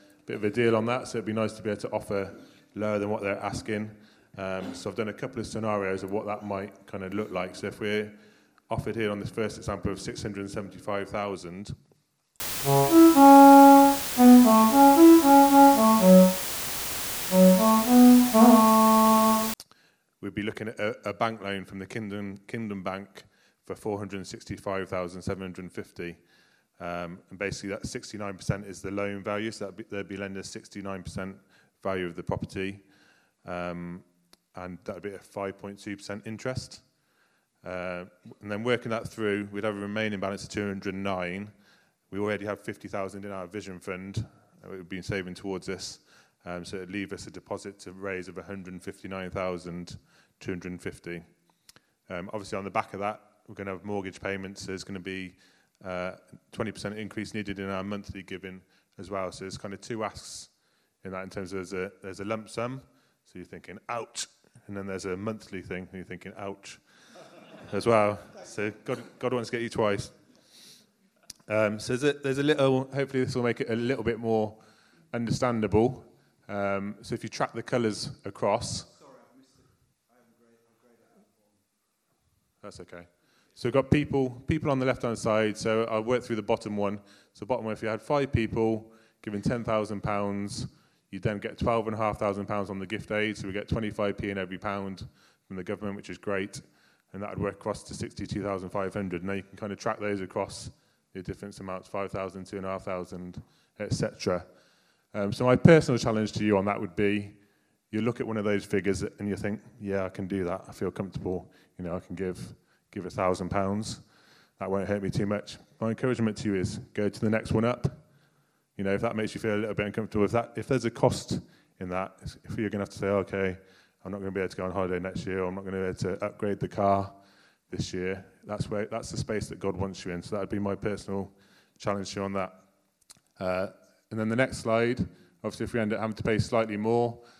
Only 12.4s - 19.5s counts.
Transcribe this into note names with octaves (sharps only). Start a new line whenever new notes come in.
C#3
E4
C#4
B3
A3
C#4
E4
C#4
C#4
A3
F#3
F#3
A3
B3
A3
B3
A3